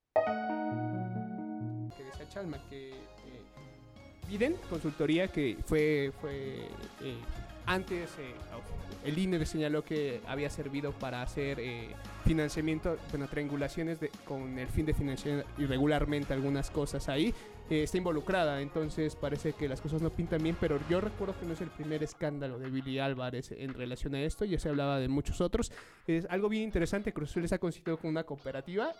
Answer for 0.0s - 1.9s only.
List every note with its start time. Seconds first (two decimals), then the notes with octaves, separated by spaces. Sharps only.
0.16 D#5
0.27 A3 F#5
0.50 D#4
0.71 A#2
0.93 F#3
1.15 A3
1.38 D#4
1.60 A#2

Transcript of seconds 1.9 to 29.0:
que decía Chalma, que eh, piden consultoría que fue, fue eh, antes eh, el INE señaló que había servido para hacer eh, financiamiento, bueno, triangulaciones con el fin de financiar irregularmente algunas cosas ahí. eh, está involucrada, entonces parece que las cosas no pintan bien, pero yo recuerdo que no es el primer escándalo de Billy Álvarez en relación a esto, ya se hablaba de muchos otros. Es algo bien interesante, Cruz Azul ha constituido como una cooperativa,